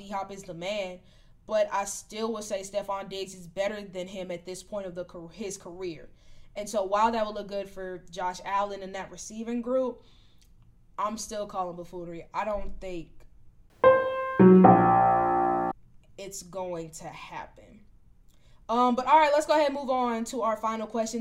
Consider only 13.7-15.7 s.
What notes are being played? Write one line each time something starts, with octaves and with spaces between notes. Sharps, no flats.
C5
F#3
A#1